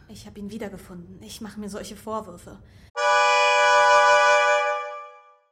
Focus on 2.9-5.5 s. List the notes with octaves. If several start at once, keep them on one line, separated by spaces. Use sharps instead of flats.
B4 D5 G#5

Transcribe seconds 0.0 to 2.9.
Ich habe ihn wiedergefunden. Ich mache mir solche Vorwürfe.